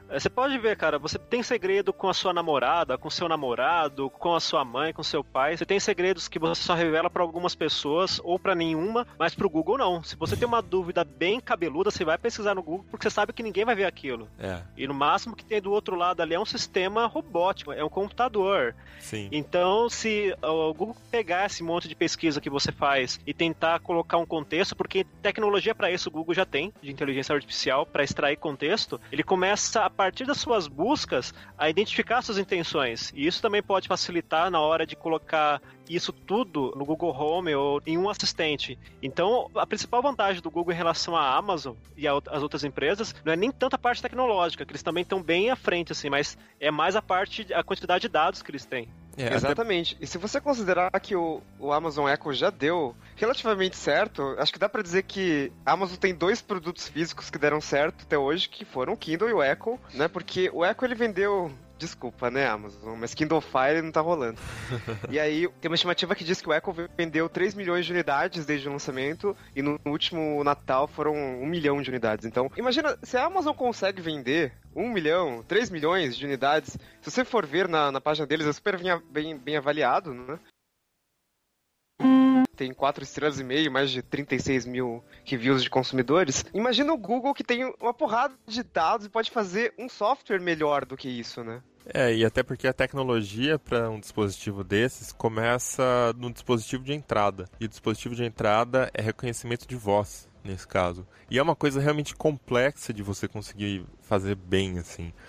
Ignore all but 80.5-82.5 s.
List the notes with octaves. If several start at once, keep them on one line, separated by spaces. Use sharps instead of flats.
C4